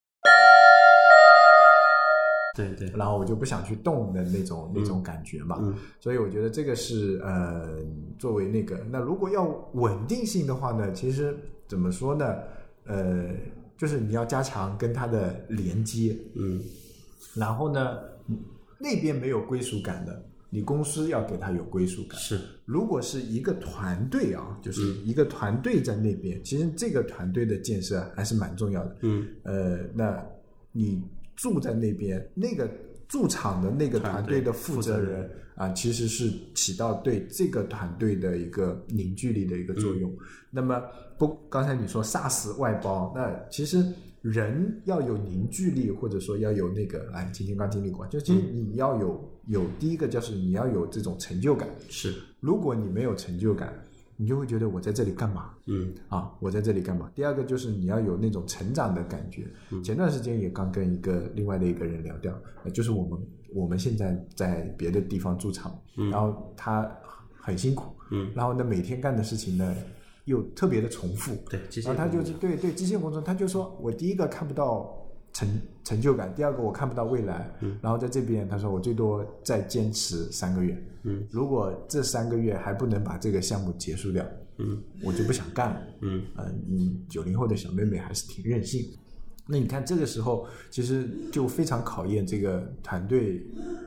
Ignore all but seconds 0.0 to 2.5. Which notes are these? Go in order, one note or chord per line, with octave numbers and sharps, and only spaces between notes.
D5 F5 F#5 F6 A6 A#6
D#5 A#6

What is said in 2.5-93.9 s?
对对然后我就不想去动的那种、那种感觉嘛。嗯所以我觉得这个是呃，作为那个，那如果要稳定性的话呢，其实怎么说呢？呃，就是你要加强跟它的连接，嗯，然后呢，那边没有归属感的，你公司要给他有归属感。是如果是一个团队啊，就是一个团队在那边，其实这个团队的建设还是蛮重要的。嗯，呃，那你住在那边，那个驻场的那个团队的负责人啊，其实是起到对这个团队的一个凝聚力的一个作用。那么 不，刚才你说 SaaS 外包，那其实 人要有凝聚力，或者说要有那个，哎，今天刚经历过，就其实你要有有第一个就是你要有这种成就感。是，如果你没有成就感，你就会觉得我在这里干嘛？嗯啊，我在这里干嘛？第二个就是你要有那种成长的感觉。嗯前段时间也刚跟一个另外的一个人聊掉，呃就是我们我们现在在别的地方驻场，然后他很辛苦，嗯，然后呢每天干的事情呢又特别的重复，对机械然后他就对对机械工程，他就说我第一个看不到成成就感，第二个我看不到未来，嗯，然后在这边他说我最多再坚持三个月，嗯，如果这三个月还不能把这个项目结束掉，嗯，我就不想干了，嗯，呃，嗯，九零后的小妹妹还是挺任性。那你看这个时候，其实就非常考验这个团队